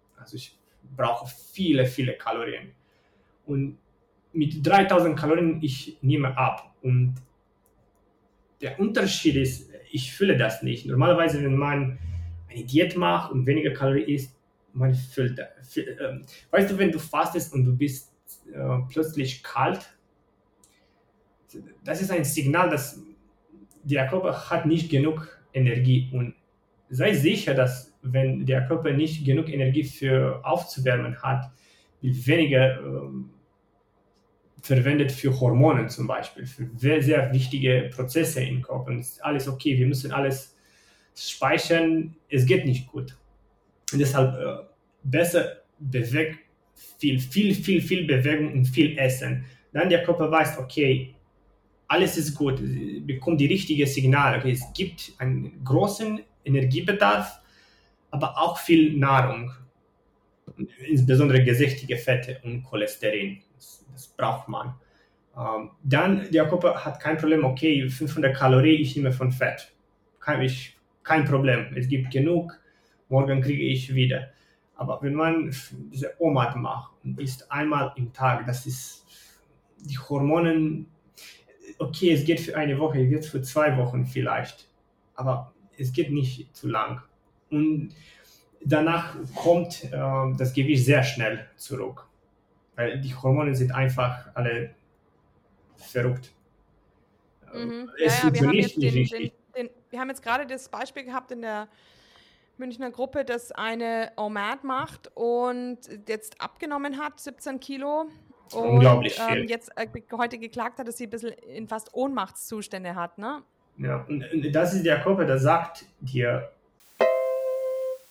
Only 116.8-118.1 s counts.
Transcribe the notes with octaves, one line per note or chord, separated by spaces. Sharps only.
C5 D#5 E5